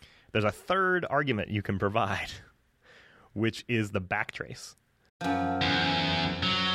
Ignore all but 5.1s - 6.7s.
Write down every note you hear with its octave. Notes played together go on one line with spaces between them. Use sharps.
F#2 F3
E2
F#3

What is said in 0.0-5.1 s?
There's a third argument you can provide, which is the backtrace.